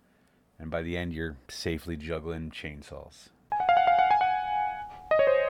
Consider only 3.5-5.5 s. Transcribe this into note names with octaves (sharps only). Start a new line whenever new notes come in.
G#5
F#5
F5
F#5
F5
F#5
G#5
F#5
D#5
C#5
C5